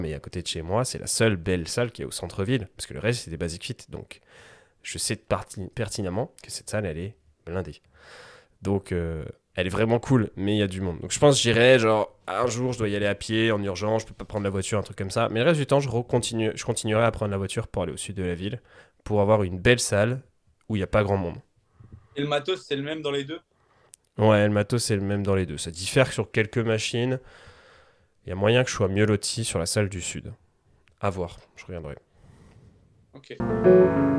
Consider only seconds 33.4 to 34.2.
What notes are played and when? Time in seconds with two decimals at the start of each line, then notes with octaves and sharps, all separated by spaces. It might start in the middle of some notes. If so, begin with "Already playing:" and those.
Already playing: C2 A#2 F3
33.49 A3
33.64 E3 F#3
33.81 F#2
33.96 C#3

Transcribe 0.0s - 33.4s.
Mais à côté de chez moi, c'est la seule belle salle qui est au centre-ville. Parce que le reste, c'est des Basic Fit. Donc, je sais pertinemment que cette salle, elle est blindée. Donc, euh, elle est vraiment cool, mais il y a du monde. Donc, je pense j'irai, genre, un jour, je dois y aller à pied, en urgence, je peux pas prendre la voiture, un truc comme ça. Mais le reste du temps, je continuerai à prendre la voiture pour aller au sud de la ville, pour avoir une belle salle où il n'y a pas grand monde. Et le matos, c'est le même dans les deux? Ouais, le matos, c'est le même dans les deux. Ça diffère sur quelques machines. Il y a moyen que je sois mieux loti sur la salle du sud. À voir, je reviendrai. Ok.